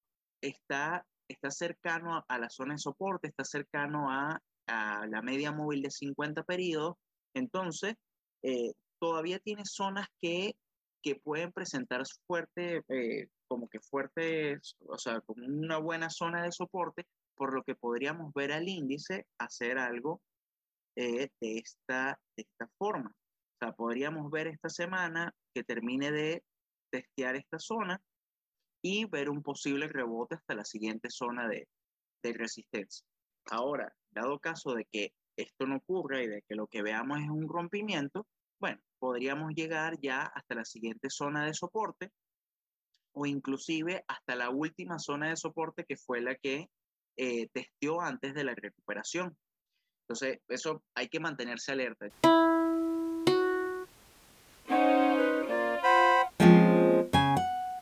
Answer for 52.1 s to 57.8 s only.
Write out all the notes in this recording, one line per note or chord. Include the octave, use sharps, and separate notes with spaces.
E4
F#4
C#4 D#4 C5 F#5
B4
A#3 F4 D5
C5 F#5 B5
F3 G#3 A#3 C4 C#4 F4
C#3 G#5
F#5